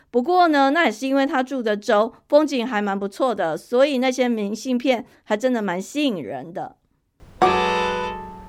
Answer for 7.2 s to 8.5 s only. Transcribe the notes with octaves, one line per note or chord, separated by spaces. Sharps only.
F#2 F#3 G#3 A4 B4 F#5 D6